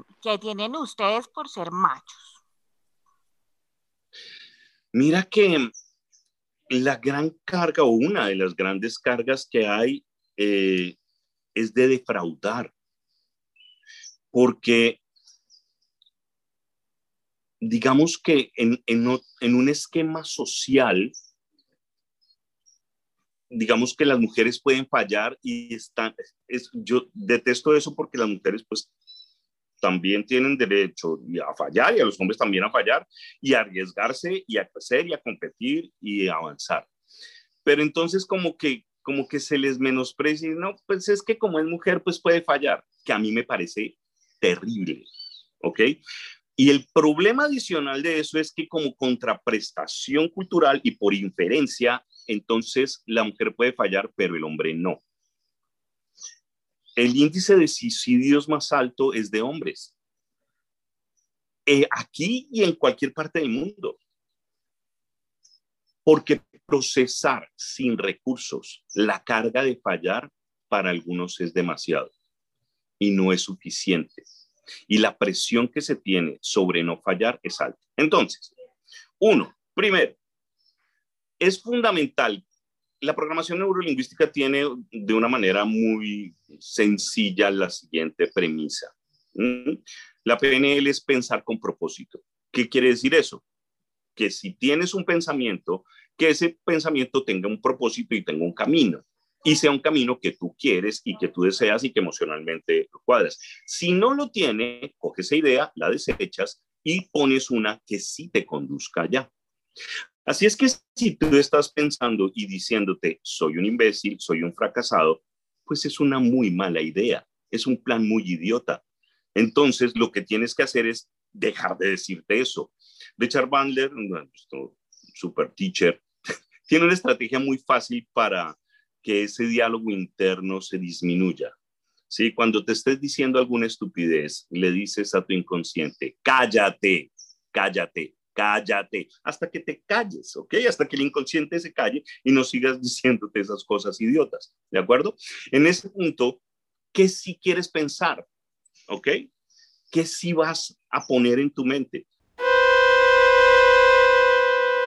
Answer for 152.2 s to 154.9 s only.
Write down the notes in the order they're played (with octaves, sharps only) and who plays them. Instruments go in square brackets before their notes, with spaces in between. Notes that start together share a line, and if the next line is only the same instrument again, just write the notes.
[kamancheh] B4 C5